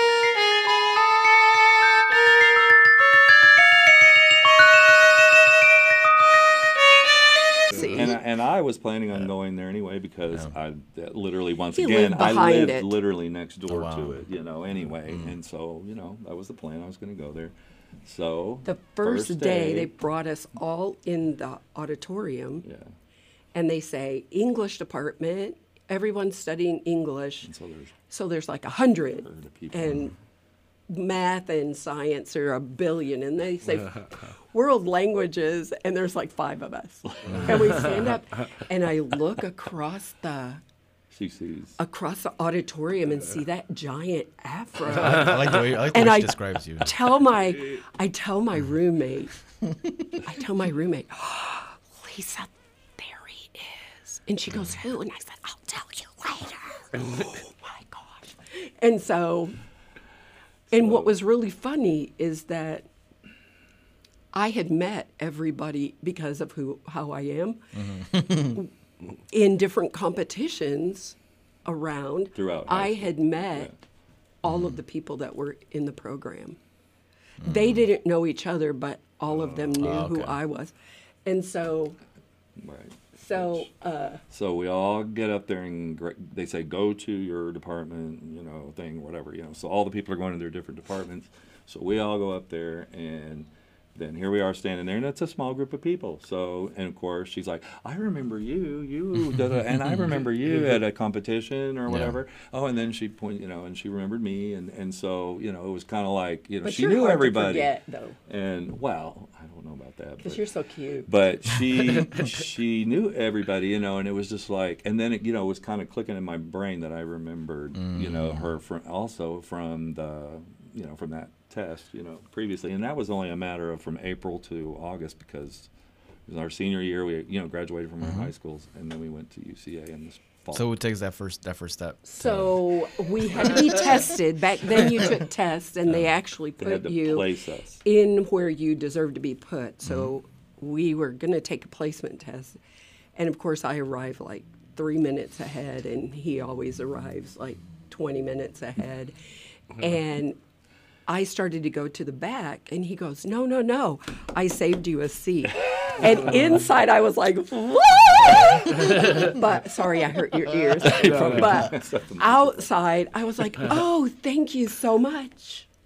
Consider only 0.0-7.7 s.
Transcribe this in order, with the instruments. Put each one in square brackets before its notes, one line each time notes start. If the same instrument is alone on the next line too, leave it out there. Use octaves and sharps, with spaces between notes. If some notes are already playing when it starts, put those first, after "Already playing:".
Already playing: [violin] A#4
[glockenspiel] A6
C7
[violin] G#4 [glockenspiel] C7
[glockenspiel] A6
[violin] G#4 [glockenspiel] B5
[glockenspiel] B5
[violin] A4 [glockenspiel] D#6
[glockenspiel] C#7
C#7
D#6
C#7
C#7
G6
G6
[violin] A#4 [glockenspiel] A6
[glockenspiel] A6
C7
E6
A6
A6
[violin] C#5 [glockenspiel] E6
[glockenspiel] A6
[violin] D5 [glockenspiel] G#6
[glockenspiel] G#6
[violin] F5 [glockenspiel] C#7
[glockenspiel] F7
[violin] D#5 [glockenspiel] C#7
[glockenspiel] C#7
F7
F7
[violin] D#5 [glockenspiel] C#6
[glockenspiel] F#6
E7
F#6
F#6
E7
E7
E7
D7
D7
A#6
D#6
[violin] D#5 [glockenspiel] D#6
[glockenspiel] A#6
D#6
A#6
[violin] C#5 [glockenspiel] A6
[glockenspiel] D#7
[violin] D5 [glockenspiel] A6
[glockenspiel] A6
[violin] D#5 [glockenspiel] C7
[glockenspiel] D#7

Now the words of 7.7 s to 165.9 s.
sea. And I, and I was planning on going there anyway because I that literally once He again lived I behind lived it. literally next door oh, wow. to it, you know. Anyway, mm-hmm. and so you know that was the plan. I was going to go there. So The first, day, they brought us all in the auditorium yeah, and they say English department, everyone's studying English. and so there's So there's like a hundred Herd of people. and math and science are a billion and they say world languages and there's like five of us. and we stand up and I look across the she sees. across the auditorium and see that giant afro. I like the way, I like the And way I describes you. tell my I tell my roommate I tell my roommate Lisa there he is and she goes who and I said I'll tell you later oh my gosh and so and what was really funny is that I had met everybody because of who how I am in different competitions around Throughout I had met yeah. all of the people that were in the program. They didn't know each other, but all of them knew Oh, who. I was. And so, Right. So uh, So we all get up there and they say go to your department, you know, thing, whatever, you know. So all the people are going to their different departments. So we all go up there and then here we are standing there, and it's a small group of people. So, and of course, she's like, "I remember you, you, da, da, and I remember you at a competition or Yeah. whatever." Oh, and then she point, you know, and she remembered me, and and so you know, it was kind of like you know, but she knew everybody, to forget though, and well, I don't know about that, because you're so cute. but she she knew everybody, you know, and it was just like, and then it, you know, it was kind of clicking in my brain that I remembered, you mm. know, her from also from the, you know, from that test, you know, previously, and that was only a matter of from April to August because it was our senior year. We, you know, graduated from our mm-hmm. high schools, and then we went to UCA in this fall. So it takes that first that first step? So we had to be tested. Back then, you took tests, and they actually put to you in where you deserve to be put. So mm-hmm. we were going to take a placement test. And of course, I arrived like three minutes ahead, and he always arrives like 20 minutes ahead. And I started to go to the back, and he goes, No, no, no, I saved you a seat. And inside, I was like, What? but sorry, I hurt your ears. but outside, I was like, Oh, thank you so much.